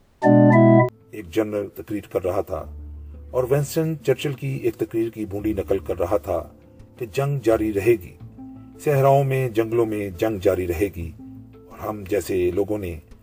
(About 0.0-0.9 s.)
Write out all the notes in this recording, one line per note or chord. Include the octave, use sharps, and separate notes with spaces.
B2 G#3 B3 D4 D5
E4 E5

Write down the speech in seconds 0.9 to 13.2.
ایک جنرل تقریر کر رہا تھا اور وینسٹن چرچل کی ایک تقریر کی بونڈی نقل کر رہا تھا کہ جنگ جاری رہے گی۔ صحراؤں میں، جنگلوں میں جنگ جاری رہے گی اور ہم جیسے لوگوں نے